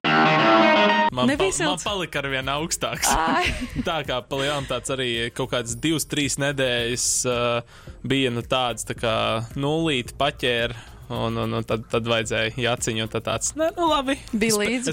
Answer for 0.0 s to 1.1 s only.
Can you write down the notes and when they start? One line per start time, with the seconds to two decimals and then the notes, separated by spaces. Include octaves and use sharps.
0.05 D#2
0.25 D#3
0.39 A2
0.61 D#4
0.76 G#3
0.89 A#5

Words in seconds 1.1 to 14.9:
Man, pa, man silts. palika ar vien augstāks. Tā kā palielinām tāds arī kaut kāds divas, trīs nedēļas uh, bija nu tāds tā kā nulīti paķēra. Un, un, un tad, tad vajadzēja jāciņot tā tāds, ne, nu labi. Bija es, līdzi.